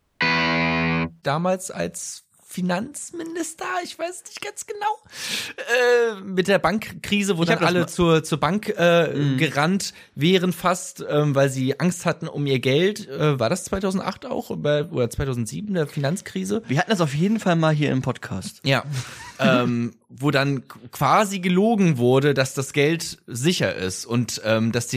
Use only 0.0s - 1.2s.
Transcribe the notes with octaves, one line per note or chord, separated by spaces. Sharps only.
E2 B4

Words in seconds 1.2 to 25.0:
damals als Finanzminister, ich weiß nicht ganz genau, äh, mit der Bankkrise, wo Ich dann alle zur, zur Bank äh, gerannt wären fast, ähm, weil sie Angst hatten um ihr Geld. Äh, war das 2008 auch oder oder 2007, der Finanzkrise? Wir hatten das auf jeden Fall mal hier im Podcast. Ja. ähm, wo dann quasi gelogen wurde, dass das Geld sicher ist und ähm, dass die